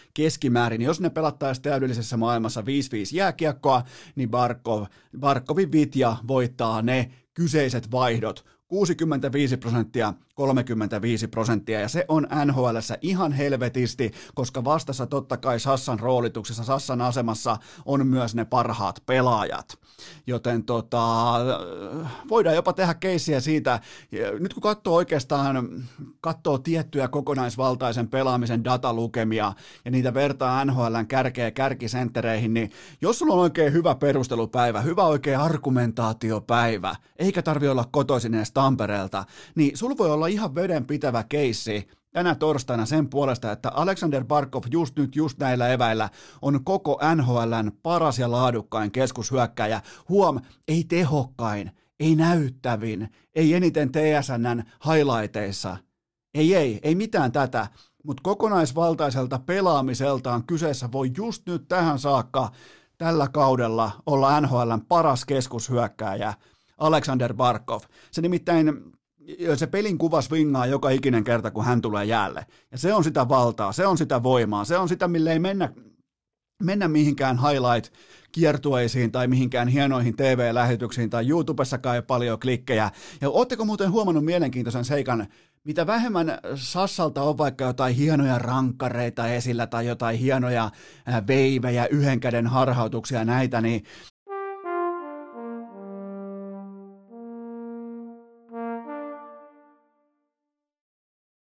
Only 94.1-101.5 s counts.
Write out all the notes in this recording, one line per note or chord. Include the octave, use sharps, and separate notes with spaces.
G4
F4
D4
A#3
G3
A#3
A#3
D4